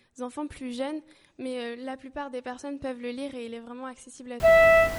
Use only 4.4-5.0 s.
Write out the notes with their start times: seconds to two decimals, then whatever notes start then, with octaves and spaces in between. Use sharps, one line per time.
4.44 E5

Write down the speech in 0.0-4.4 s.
enfants plus jeunes. Mais euh, la plupart des personnes peuvent le lire et il est vraiment accessible à